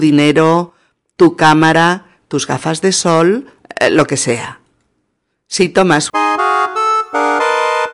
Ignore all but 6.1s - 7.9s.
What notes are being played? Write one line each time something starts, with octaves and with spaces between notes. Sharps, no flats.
D#4 G#4 D#5 G#5 C6
F#4 G#4 F5
A4 E6
D4 G#4 A#4 F5 F#5
A#4 B4 D#5 A5 C6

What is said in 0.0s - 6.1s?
dinero, tu cámara, tus gafas de sol, eh, lo que sea. Si tomas